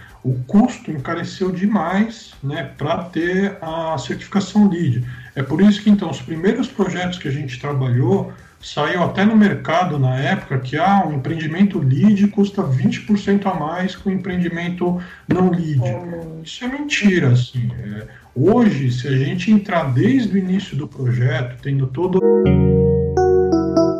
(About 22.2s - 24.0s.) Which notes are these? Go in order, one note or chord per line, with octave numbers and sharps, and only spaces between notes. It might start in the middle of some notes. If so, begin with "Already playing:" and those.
Already playing: G#3 E4 F#4 A#4
E2 C#3 F#3
F#4
E4
E4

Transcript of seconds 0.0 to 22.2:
o custo encareceu demais né, para ter a certificação LEED. É por isso que então os primeiros projetos que a gente trabalhou saiu até no mercado na época que ah, um empreendimento LEED custa 20% a mais que um empreendimento não LEED. Isso é mentira. Assim, é, hoje, se a gente entrar desde o início do projeto, tendo toda a